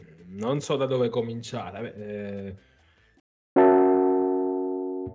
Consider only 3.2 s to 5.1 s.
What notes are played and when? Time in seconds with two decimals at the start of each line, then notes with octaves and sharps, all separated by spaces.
3.56 C#4 F#4 A#4 C#5 E5 A5